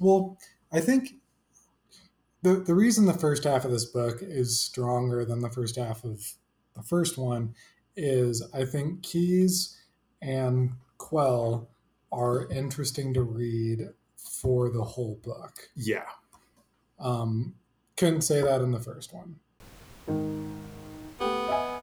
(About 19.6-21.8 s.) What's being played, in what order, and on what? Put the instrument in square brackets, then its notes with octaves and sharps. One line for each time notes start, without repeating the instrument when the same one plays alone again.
[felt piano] G#2 D#3
[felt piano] A3 G4 [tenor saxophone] B3
[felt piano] D#5 E5 G#5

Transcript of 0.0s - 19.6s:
Well, I think the the reason the first half of this book is stronger than the first half of the first one is I think Keize and Quell are interesting to read for the whole book. Yeah, Um, couldn't say that in the first one,